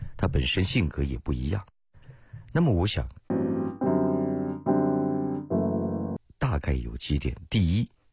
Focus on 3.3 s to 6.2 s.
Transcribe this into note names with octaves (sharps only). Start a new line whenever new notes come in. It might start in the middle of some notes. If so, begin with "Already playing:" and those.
Already playing: A1 G2 F#3 C4
F#2 D3 G3 C4
F#2 D3 G3 C4
F#1 F#2 E3 A3